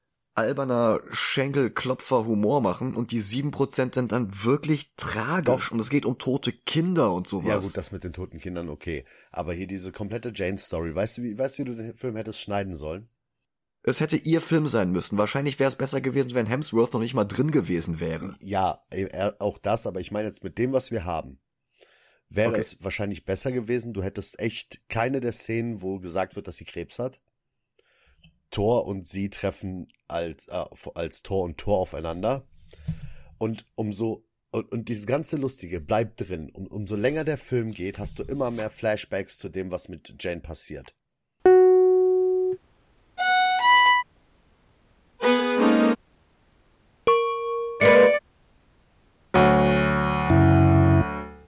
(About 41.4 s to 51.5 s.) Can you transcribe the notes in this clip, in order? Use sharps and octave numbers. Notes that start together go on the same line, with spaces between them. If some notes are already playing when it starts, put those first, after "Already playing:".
F#4
F#5
B5
B3 G#4 B4
G#3 A#3 C4 C#4 D#4 A4
A#4 C#6
G#3 A#3 B4 D5 C#7
D2 F#3
F#2 C#3 E4